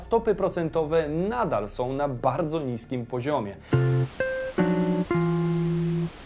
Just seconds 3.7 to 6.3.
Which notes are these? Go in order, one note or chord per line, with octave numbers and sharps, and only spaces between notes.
C3 F4 A4
C5
F3 F#3 D4 D#4 F#4
E3 F4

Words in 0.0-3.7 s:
stopy procentowe nadal są na bardzo niskim poziomie,